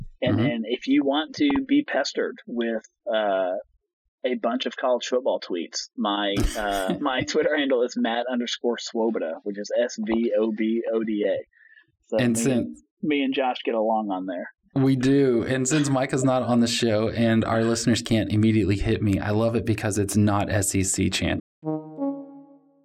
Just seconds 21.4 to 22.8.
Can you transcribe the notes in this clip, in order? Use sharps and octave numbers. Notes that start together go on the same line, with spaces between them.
D#3
C#4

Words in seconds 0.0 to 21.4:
and mm-hmm. then if you want to be pestered with uh, a bunch of college football tweets, my uh, my Twitter handle is Matt underscore Svoboda, which is S V O B O D A. So and since me and Josh get along on there. We do. And since Micah's not on the show and our listeners can't immediately hit me, I love it because it's not SEC chanting.